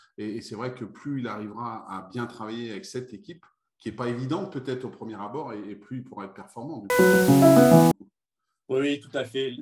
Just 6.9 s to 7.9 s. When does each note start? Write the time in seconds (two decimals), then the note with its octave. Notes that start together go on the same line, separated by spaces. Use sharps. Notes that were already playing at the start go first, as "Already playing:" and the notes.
Already playing: B4
6.99 F#3
7.13 F#3
7.28 C#3
7.42 E4
7.56 B3
7.71 E3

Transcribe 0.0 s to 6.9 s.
Et, c'est vrai que plus il arrivera à bien travailler avec cette équipe, qui n'est pas évidente peut-être au premier abord, et, plus il pourra être performant du